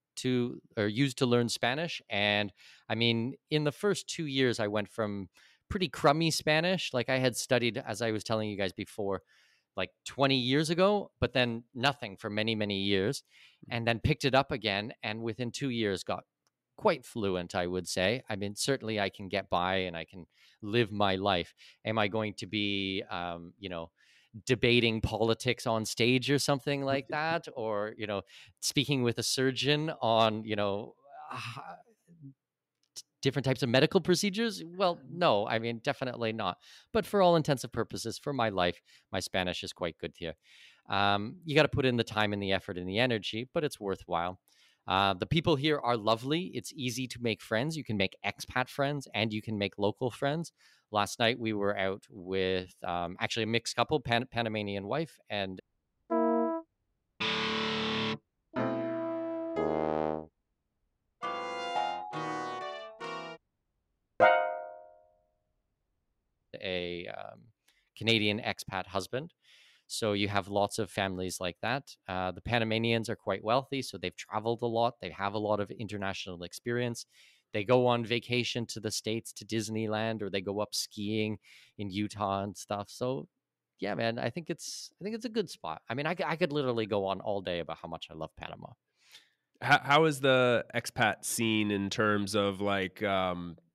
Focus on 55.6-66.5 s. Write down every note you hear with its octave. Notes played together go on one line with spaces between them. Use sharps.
A#3 E4
A2 D3
B2 A3 C4 E4
D#2 G#4
A2 F#3 G#3 C4 F4 B4 F5 D6
F#2 D#5 F#5 G#5 A#5
A#2 D#3 B3 D#4 F#4
A3 D5
E3 A#3 C4 F#4 A#4
C5 D#5 F5 F#5 A#5